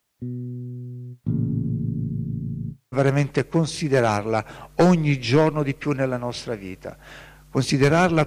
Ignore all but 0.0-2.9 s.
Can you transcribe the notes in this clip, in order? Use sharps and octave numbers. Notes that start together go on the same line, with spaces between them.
B2
A1 A#2 C#3